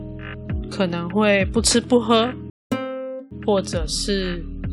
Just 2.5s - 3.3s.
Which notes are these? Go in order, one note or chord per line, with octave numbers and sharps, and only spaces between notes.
C4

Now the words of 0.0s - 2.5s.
可能会不吃不喝。